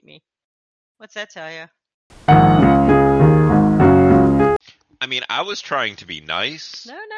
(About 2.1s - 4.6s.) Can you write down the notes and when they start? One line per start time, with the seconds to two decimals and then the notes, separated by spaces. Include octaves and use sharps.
2.28 A#1 G#2 D#3 F#5
2.58 C#2 C#3
2.88 C#2 C#3 G#4
3.20 D#2 D#3
3.49 G#1 G#2 D#3
3.80 F#1 F#2 C#3 F#4
4.10 C#2 C#3
4.39 G#4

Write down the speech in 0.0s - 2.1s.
me. What's that tell you?